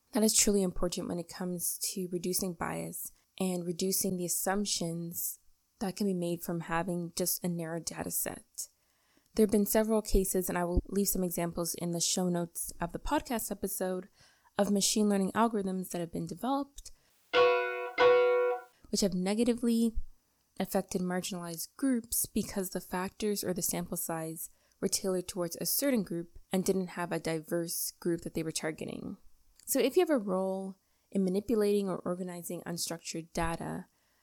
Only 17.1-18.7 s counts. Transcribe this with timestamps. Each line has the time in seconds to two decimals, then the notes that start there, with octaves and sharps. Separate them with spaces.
17.33 F#4 B4 F5
17.98 F#4 B4 F5